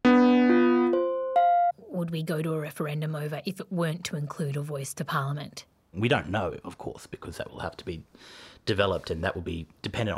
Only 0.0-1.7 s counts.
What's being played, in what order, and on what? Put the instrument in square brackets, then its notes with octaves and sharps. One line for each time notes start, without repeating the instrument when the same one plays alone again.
[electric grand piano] B3 [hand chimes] D4
[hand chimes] F4
C5
F5